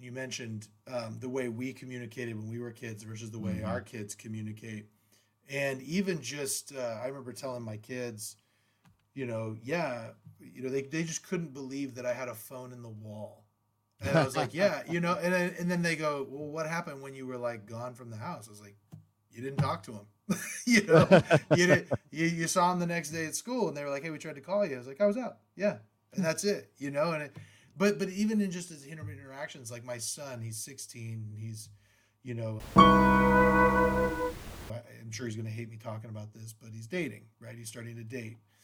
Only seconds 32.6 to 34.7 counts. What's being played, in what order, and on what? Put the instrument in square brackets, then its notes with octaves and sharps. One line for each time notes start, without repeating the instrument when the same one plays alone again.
[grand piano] C2 C#6 G7 [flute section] D#4 B4